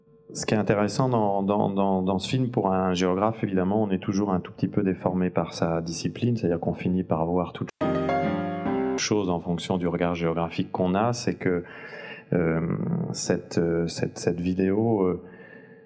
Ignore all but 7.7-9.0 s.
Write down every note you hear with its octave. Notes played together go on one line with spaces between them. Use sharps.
F2 D#3 G3 D#5
D#5
C#5 F5
G2 F3
C2 C3 G3